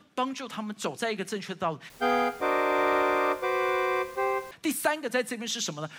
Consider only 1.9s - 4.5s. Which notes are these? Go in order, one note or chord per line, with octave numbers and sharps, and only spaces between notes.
B3 G#4 F5 G5 G6
D4 F#4 A#4 C5 D#5 D6
F#4 B4 C5 D6
G4 C5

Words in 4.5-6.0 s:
第三个在这边是什么呢？